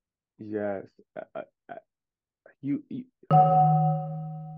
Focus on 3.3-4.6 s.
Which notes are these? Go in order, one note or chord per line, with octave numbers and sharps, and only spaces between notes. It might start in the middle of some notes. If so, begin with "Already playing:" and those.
D#3 F#5